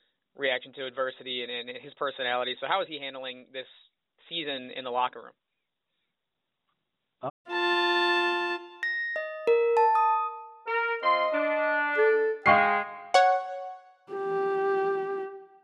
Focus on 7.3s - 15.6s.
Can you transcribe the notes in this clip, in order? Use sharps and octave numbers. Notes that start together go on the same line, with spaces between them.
F4 A5
A#6
D#5
A#4
A5
D#6
A#4
C4 F4 D#5 C6
D4
A4
G#3 F5 G5 C#6 C7
C#5 F#5
G4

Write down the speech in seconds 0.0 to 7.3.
reaction to adversity and, and his personality. So, how is he handling this season in the locker room?